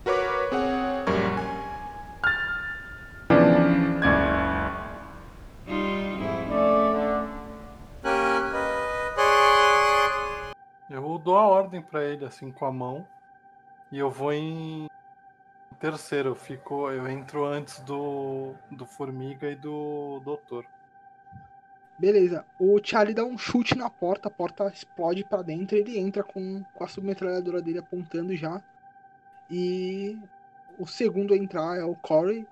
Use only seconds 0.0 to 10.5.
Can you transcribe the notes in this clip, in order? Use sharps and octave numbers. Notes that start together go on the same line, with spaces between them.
F#4 A#4 B4 C#5 D6
C4 G#4 C#5 F#5
A#1 F#2 G3 A#4 C#6 G#6
G#5
F6 A6
C#3 E3 F3 B3 D4
F#1 C#2 D5 G#6
G3 D#4 F4
F2 G#2 E4
A3 C#4 D5
D3
A#3 C#4 G4 A#4 G#5 F#6
B4 D#5
G#4 C#5 D5 C6 D#6 F#6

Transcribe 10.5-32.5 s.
Eu dou a ordem pra ele assim com a mão e eu vou em terceiro. Eu fico, eu entro antes do do formiga e do doutor. Beleza, o Charlie dá um chute na porta, a porta explode pra dentro, ele entra com, com a submetralhadora dele apontando já. E o segundo a entrar é o Corey.